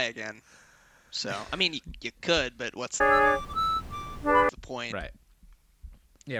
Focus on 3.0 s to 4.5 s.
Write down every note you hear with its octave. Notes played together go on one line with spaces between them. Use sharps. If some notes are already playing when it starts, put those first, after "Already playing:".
Already playing: D4 G#4 C#5
E6
D6
D6
E6
D6
D4 G#4 B4 A5
B5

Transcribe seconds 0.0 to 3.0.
again. So I mean, you, you could, but what's